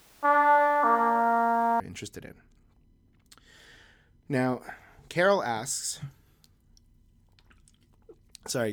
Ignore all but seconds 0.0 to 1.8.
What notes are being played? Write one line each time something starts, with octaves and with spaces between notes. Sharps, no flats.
D4
A#3